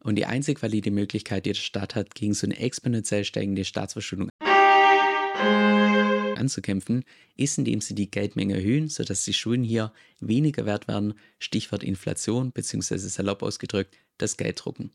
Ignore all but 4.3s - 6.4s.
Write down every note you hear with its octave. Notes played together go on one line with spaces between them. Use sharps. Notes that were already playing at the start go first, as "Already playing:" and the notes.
D#4 G4
G#3 C5